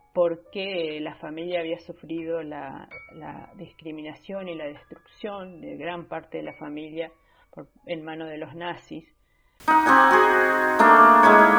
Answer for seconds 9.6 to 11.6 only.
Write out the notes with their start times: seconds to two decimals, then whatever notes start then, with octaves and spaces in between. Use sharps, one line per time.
9.68 D#4 F#5
9.86 C4 G4 F#5 G#5
10.11 F#4 G#4
10.79 A3 A#3 D4
11.23 G#3 A#3 E4 C#5
11.39 D#4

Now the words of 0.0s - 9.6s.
porque la familia había sufrido la, discriminación y la destrucción de gran parte de la familia en manos de los nazis,